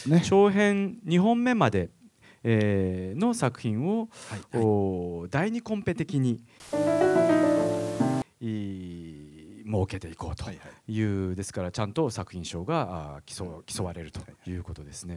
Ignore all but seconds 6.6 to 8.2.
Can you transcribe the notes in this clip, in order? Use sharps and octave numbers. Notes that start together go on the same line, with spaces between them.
G#2 D#3 D4
E4
F#4
A#2 F3 E4
D#4
D4
A2 F3
C3 D#3